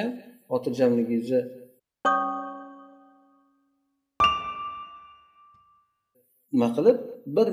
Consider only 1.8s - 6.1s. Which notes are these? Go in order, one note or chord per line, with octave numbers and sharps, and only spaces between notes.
C#4 C#5 C#6 D#6
D6 F7